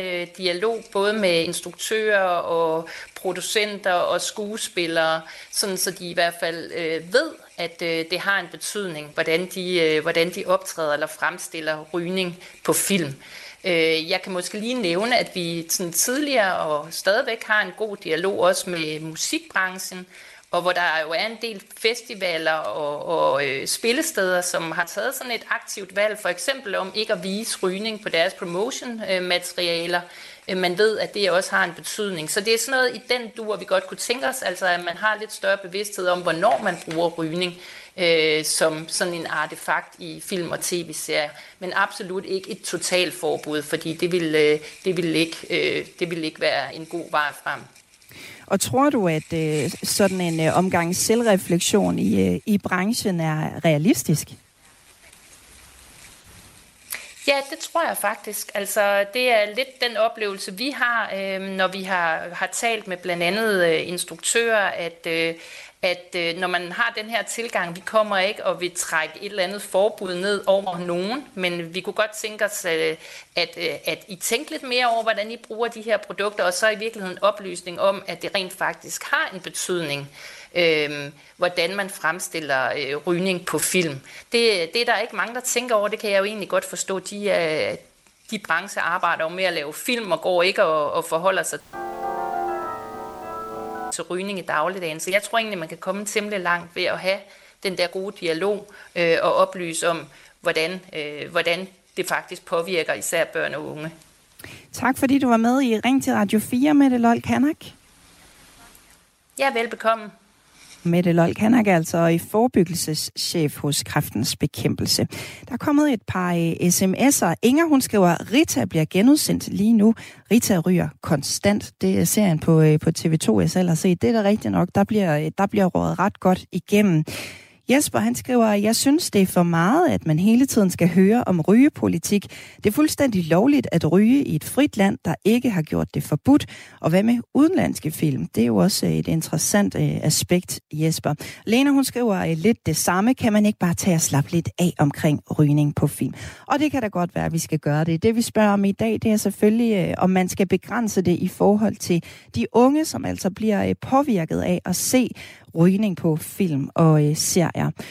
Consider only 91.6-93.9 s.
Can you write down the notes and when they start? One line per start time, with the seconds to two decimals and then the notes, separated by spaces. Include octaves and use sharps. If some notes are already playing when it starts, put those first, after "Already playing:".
91.73 F3 A3 C#4 G4 G5
91.93 G#5
92.03 F#3 G4 G5
92.17 F4 F5
92.32 B3 D#4 F4 F5
92.48 E4 E5
92.62 A2 D#4 D#5
92.92 F#3 B3
93.21 A2 E4 E5
93.52 E3 G3 B3
93.75 F#5